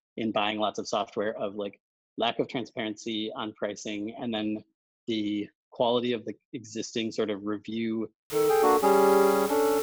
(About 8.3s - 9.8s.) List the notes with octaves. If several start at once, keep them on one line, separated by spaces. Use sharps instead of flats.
D#3 A4
G#4 G5
A#3 D4 F#4
G3 C#4 G4 G#4
C#4 D4 A4